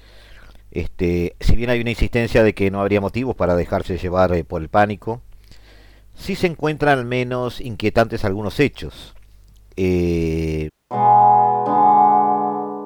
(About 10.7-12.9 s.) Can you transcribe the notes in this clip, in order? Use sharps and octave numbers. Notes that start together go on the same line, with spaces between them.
B2 G#3 B3
D3 G#3 B3